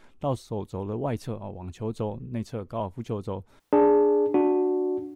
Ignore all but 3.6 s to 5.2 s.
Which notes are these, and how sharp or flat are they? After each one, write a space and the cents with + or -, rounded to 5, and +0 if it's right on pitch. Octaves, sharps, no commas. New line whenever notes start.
D4 +0 G#4 +0
D4 +0 F#4 -10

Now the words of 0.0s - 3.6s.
到手肘的外侧啊，网球肘内侧、高尔夫球肘，